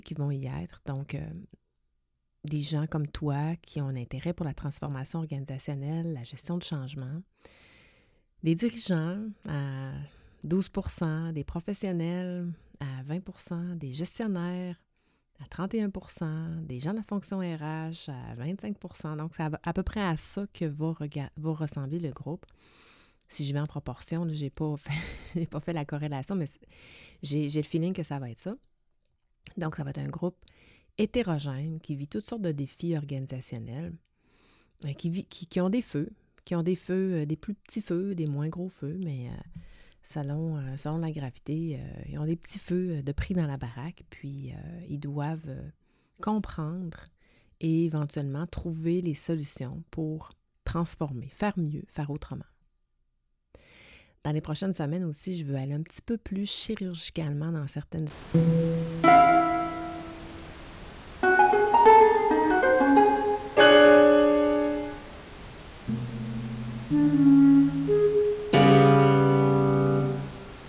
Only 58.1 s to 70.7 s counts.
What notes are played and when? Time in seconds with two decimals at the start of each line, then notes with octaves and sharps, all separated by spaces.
58.34 E3
59.04 E4 F5
61.23 F#4
61.39 G#5
61.53 G#4
61.74 A#5
61.85 A4
62.01 G#4
62.14 G#4
62.31 D#4
62.50 F#4
62.63 C5
62.80 C#4
62.96 G#4
63.57 D4 G#4 C#5 G#5 F#6 F#7
65.88 B2 A3 A#3
66.90 D#3 D4
67.13 C#4
67.88 G#4
68.53 C#3 G3 B3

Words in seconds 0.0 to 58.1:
qui vont y être. Donc, euh, des gens comme toi qui ont un intérêt pour la transformation organisationnelle, la gestion de changement, des dirigeants à 12% des professionnels à 20% des gestionnaires à 31% des gens de la fonction RH à 25% Donc, c'est à peu près à ça que va, ressembler le groupe. Si je vais en proportion, je n'ai pas, fait, la corrélation, mais j'ai le feeling que ça va être ça. Donc, ça va être un groupe hétérogène qui vit toutes sortes de défis organisationnels, euh, qui, qui, ont des feux, qui ont des feux, euh, des plus petits feux, des moins gros feux, mais euh, selon, selon la gravité, ils ont des petits feux de prix dans la baraque, puis ils doivent comprendre et éventuellement trouver les solutions pour transformer, faire mieux, faire autrement. Dans les prochaines semaines aussi, je veux aller un petit peu plus chirurgicalement dans certaines